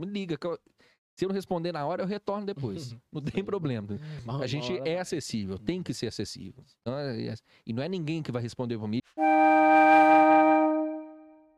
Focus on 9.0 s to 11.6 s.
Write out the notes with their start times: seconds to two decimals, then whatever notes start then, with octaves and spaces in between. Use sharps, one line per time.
9.19 D#4 G5